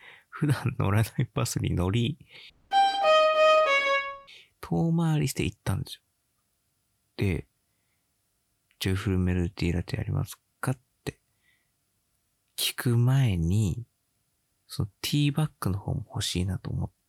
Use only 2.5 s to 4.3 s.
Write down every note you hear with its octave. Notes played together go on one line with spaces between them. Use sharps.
G5
D#5
D#5
C#5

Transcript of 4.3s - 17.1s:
遠回りして行ったんですよ。で、ジョイフルメルティーラテありますかって聞く前に、そのティーバッグの方も欲しいなと思っ